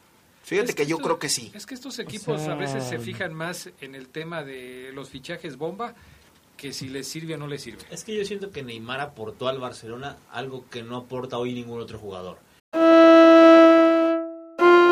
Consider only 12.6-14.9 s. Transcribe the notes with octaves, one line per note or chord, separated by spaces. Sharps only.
E4
F4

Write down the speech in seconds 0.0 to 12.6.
Fíjate que, yo creo que sí. Es que estos equipos a veces se fijan más en el tema de los fichajes bomba que si les sirve o no les sirve. Es que yo siento que Neymar aportó al Barcelona algo que no aporta hoy ningún otro jugador